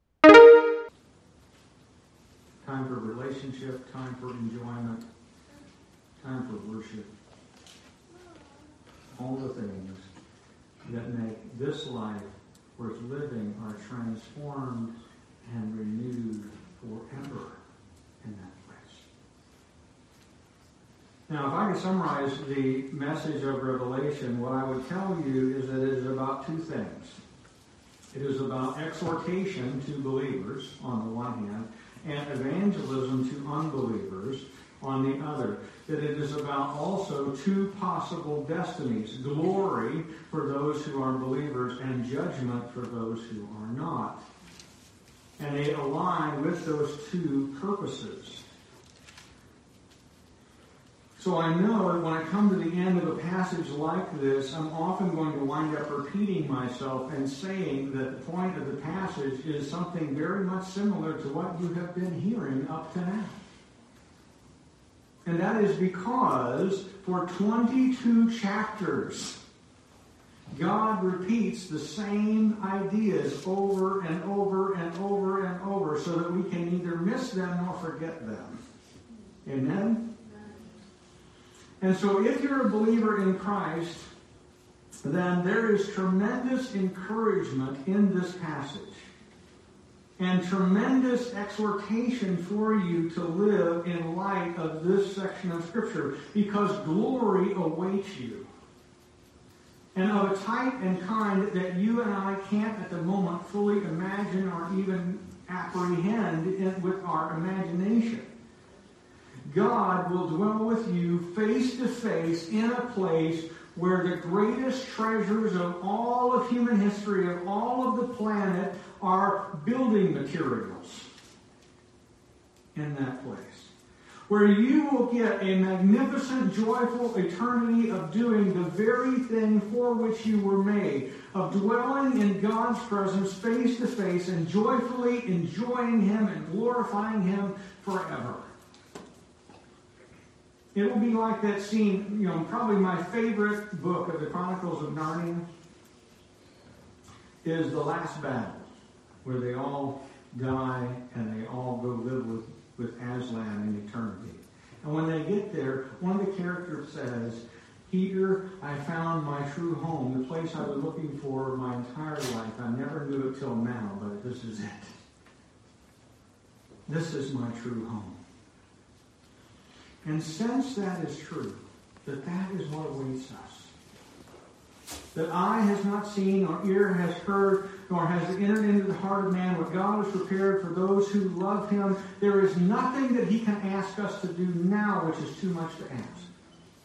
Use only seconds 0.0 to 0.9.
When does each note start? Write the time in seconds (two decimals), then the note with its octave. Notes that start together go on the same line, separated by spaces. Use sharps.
0.24 D#4
0.29 G#4
0.34 A#4